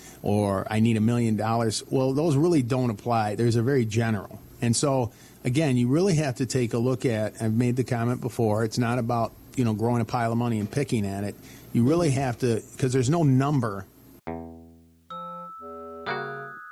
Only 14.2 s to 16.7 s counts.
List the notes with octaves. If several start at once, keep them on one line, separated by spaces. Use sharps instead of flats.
E2
F3 E6
E2
C#3 G3 A#3 F#4 D#6 F#6 G#6